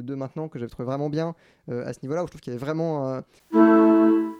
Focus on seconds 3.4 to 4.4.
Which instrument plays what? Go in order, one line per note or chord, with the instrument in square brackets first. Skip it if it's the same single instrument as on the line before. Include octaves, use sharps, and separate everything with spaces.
[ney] A3 [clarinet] E4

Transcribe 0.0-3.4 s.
deux maintenant que j'avais trouvé vraiment bien euh, à ce niveau là où je trouve qu'il y avait vraiment euh,